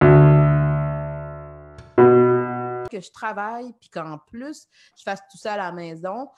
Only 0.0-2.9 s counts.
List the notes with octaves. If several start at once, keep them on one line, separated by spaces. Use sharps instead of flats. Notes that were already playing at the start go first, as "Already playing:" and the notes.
D2
B2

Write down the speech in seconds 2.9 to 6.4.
que je travaille, puis qu'en plus, je fasse tout ça à la maison.